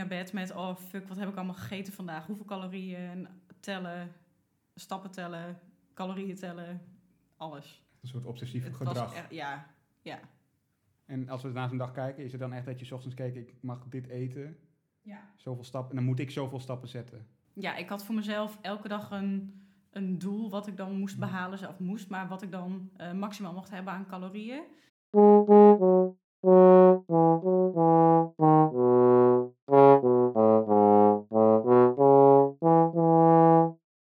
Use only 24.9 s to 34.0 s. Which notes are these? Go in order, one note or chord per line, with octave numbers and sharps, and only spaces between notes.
G#3
G#3
F#3
F#3
E3
F#3
E3
D#3
B2
C#3
B2
A2
G#2
A2
B2
C#3
E3
E3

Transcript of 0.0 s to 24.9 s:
naar bed met, oh fuck, wat heb ik allemaal gegeten vandaag? Hoeveel calorieën? En tellen, stappen tellen, calorieën tellen, alles. Een soort obsessief Het gedrag. was ja, ja. En als we na zo'n dag kijken, is het dan echt dat je 's ochtends kijkt, ik mag dit eten, ja. zoveel stappen, en dan moet ik zoveel stappen zetten. Ja, ik had voor mezelf elke dag een, een doel wat ik dan moest behalen, zelf moest, maar wat ik dan eh, maximaal mocht hebben aan calorieën